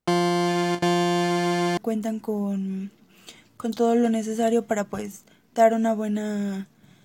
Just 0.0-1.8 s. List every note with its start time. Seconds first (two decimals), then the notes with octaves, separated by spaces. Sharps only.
0.08 F3 F4
0.82 F3 F4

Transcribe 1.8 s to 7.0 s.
cuentan con, con todo lo necesario para pues dar una buena